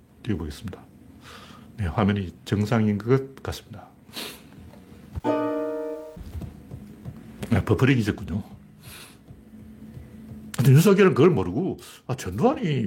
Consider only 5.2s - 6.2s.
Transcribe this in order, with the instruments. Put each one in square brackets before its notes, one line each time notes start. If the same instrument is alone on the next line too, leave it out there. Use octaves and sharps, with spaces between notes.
[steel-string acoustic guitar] D4 D#4 A#4 C5 D5 D#5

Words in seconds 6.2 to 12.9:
네, 버퍼링이 있었군요. 근데 윤석열은 그걸 모르고, 아, 전두환이